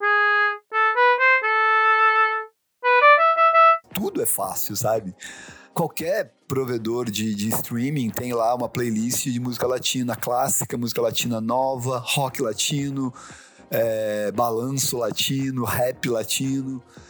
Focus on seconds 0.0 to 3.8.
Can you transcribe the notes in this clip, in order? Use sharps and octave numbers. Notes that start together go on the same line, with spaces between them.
G#4
A4
B4
C5
A4
B4
D5
E5
E5
E5